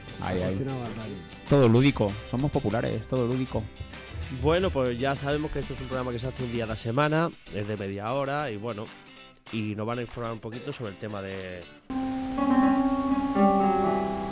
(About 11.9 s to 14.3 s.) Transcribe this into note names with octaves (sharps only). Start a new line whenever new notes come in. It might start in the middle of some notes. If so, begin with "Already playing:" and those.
Already playing: C4
C#4
C4
C#4
C#4
G3
F#3
E3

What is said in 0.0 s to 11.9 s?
Ahí, ahí. Aficionado al running. Todo lúdico, somos populares, todo lúdico. Bueno, pues ya sabemos que esto es un programa que se hace un día a la semana, es de media hora y bueno, y nos van a informar un poquito sobre el tema de,